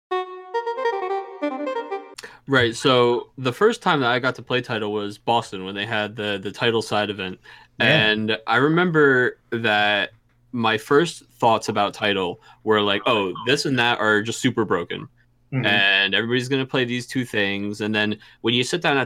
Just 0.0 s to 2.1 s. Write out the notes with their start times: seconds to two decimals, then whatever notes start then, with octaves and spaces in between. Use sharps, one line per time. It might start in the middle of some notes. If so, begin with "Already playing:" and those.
0.11 F#4
0.54 A#4
0.66 A#4
0.77 C5
0.85 A#4
0.92 G4
1.02 F#4
1.09 G4
1.42 D4
1.50 C4
1.59 D4
1.66 C5
1.75 A#4
1.91 G4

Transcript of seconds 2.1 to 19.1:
Right. So the first time that I got to play title was Boston when they had the the title side event, Yeah. and I remember that my first thoughts about title were like, oh, this and that are just super broken. Mhm. and everybody's going to play these two things and then when you sit down at